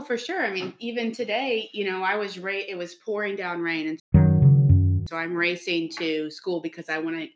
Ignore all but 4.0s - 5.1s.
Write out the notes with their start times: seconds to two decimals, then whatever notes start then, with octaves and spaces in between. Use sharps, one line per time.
4.14 F#2 D#3 F#3
4.42 C#3
4.69 F#2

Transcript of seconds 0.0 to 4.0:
for sure. I mean, even today, you know, I was ra- it was pouring down rain, and